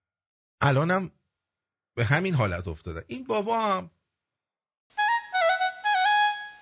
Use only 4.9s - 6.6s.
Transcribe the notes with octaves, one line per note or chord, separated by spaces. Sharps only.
G#5
A#5
F#5
E5
F#5
F#5
G#5
F#5
G#5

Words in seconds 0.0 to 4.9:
الانم به همین حالت افتاده. این بابا هم